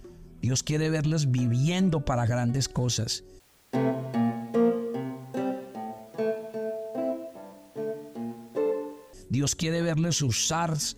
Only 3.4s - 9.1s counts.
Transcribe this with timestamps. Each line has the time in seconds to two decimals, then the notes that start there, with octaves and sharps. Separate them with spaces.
3.73 C3 E3 A3
4.14 A#2
4.54 F3 A#3
4.94 C3
5.34 G3 C4
5.75 A2
6.14 E3 A3
6.54 A3
6.95 C4 E4
7.35 G2
7.75 D3 A3
8.15 A#2
8.55 G3 D4 A4 C5